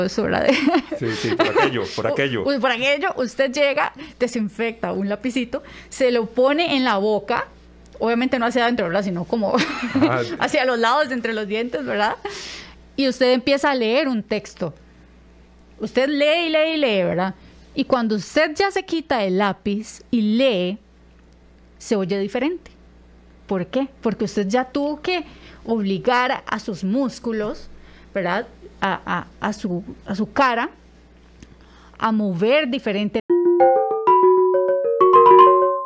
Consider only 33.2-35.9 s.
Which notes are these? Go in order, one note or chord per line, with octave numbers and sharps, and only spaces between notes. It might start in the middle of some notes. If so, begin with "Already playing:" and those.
F4
F4
C5 G5
A4
A4
F#4 B5
F#4
F#4
C#5
C#5
A#4
F#4 C#6
A#4 C6
F#4 B5
C6
C#5
C#5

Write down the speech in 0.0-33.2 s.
eso, ¿verdad? Sí, sí, por aquello, por aquello. por aquello, usted llega, desinfecta un lapicito, se lo pone en la boca, obviamente no hacia adentro, ¿verdad? Sino como ah. hacia los lados, entre los dientes, ¿verdad? Y usted empieza a leer un texto. Usted lee y lee y lee, ¿verdad? Y cuando usted ya se quita el lápiz y lee, se oye diferente. ¿Por qué? Porque usted ya tuvo que obligar a sus músculos, ¿verdad? A, su, a su cara a mover diferente